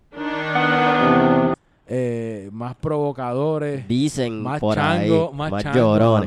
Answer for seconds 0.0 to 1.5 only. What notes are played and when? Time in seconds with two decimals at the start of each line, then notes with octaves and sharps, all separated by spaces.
0.15 D#3 D4
0.55 B3 F#5
1.00 E2 C3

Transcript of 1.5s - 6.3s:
eh, más provocadores. Dicen Más por chango, ahí, más más, chango. llorones.